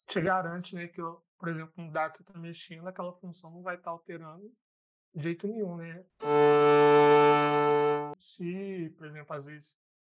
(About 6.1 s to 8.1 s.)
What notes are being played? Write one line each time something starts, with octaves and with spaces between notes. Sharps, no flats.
D3 A4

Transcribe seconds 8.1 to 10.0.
Se, por exemplo, às vezes